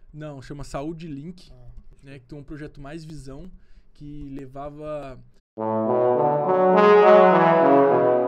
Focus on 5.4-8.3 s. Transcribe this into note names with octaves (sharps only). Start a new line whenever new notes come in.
A2
B2
D3
F#3
G#3
F#3
E3
C#3
B2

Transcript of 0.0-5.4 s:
Não, chama Saúde Link Ah, né, que tem um projeto Mais Visão, que levava